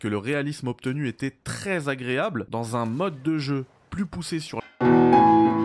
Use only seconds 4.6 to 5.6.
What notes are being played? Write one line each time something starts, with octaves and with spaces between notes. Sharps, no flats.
E2 B2
A2 E3 G#5
A2 E3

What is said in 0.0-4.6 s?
que le réalisme obtenu était très agréable, dans un mode de jeu plus poussé sur